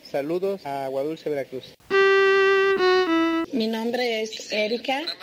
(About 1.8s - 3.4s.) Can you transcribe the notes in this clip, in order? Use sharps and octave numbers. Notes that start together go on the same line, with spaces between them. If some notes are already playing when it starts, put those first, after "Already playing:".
G4
F#4
E4